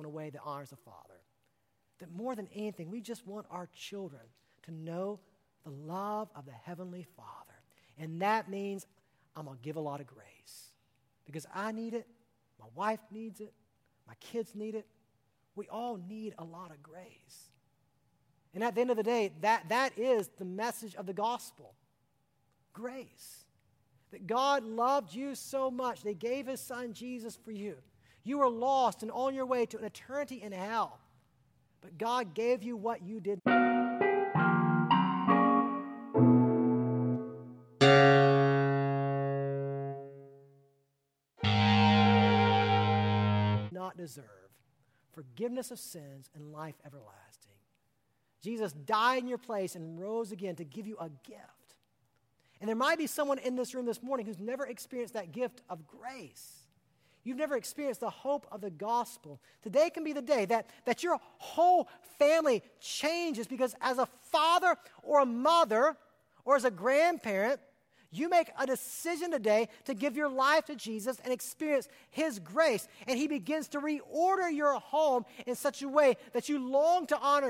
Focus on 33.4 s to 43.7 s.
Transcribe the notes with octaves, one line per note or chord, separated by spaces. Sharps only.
B3 F#4 A#4 F5
G4 G#4
D#3 F3 A#3
F#3 C4 A#5
A#3 C#4 G#4 A#4 D5 G#5
B2 B3 C4 E4 A4
C#3 D5 F5 F#5
G#2 A#4 G5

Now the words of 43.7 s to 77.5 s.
not deserve forgiveness of sins and life everlasting. Jesus died in your place and rose again to give you a gift. And there might be someone in this room this morning who's never experienced that gift of grace. You've never experienced the hope of the gospel. Today can be the day that, that your whole family changes because as a father or a mother or as a grandparent, you make a decision today to give your life to Jesus and experience His grace. And He begins to reorder your home in such a way that you long to honor